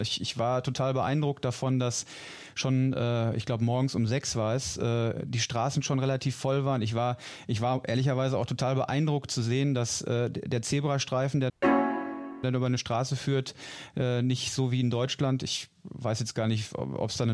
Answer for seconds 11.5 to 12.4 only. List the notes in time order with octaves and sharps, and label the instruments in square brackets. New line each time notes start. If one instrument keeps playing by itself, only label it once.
[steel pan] A#3 C#4 E4 F#4 C#5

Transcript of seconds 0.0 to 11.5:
Ich, ich war total beeindruckt davon, dass schon, äh, ich glaube, morgens um sechs war es, äh, die Straßen schon relativ voll waren. Ich war, ich war ehrlicherweise auch total beeindruckt zu sehen, dass äh, der Zebrastreifen, der